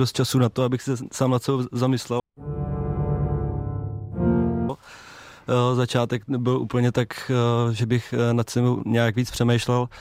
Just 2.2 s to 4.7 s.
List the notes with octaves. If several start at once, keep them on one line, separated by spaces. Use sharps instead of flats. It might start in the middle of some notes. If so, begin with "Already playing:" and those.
G#1 C#2 F#2 D3
F1 D2 F3 A#3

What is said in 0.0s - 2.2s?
dost času na to, abych se sám na co zamyslel.